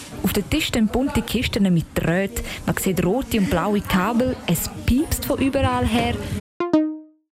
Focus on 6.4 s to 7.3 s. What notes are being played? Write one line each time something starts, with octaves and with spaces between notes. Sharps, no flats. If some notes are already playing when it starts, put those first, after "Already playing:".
F4
D#4